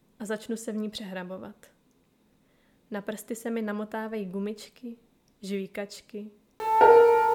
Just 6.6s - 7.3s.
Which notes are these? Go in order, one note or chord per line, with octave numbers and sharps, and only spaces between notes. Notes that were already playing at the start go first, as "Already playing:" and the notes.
Already playing: A4
A#4